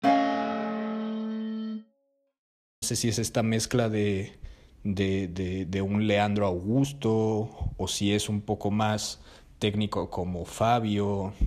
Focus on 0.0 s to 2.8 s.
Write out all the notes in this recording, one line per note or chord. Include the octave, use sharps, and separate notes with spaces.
A3 C#4 D#5 F5 G#5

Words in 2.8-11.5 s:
sé si es esta mezcla de, de, de, un Leandro Augusto o si es un poco más técnico como Fabio,